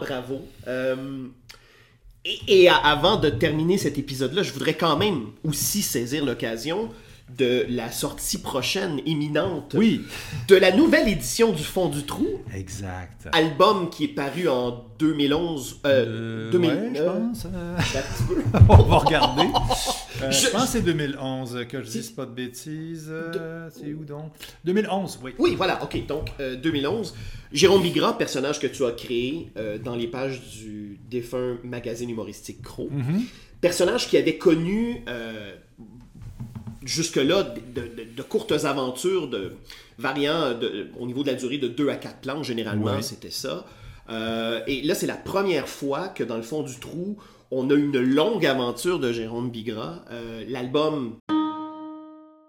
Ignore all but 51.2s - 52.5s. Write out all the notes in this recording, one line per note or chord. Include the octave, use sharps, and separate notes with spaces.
D#4